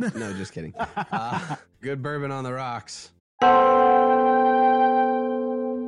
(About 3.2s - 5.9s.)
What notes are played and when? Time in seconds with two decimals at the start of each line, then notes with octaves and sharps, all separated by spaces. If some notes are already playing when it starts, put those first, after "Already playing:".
3.42 B3 A4 C5 F#5 G5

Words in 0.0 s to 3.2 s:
No, just kidding. Uh, good bourbon on the rocks.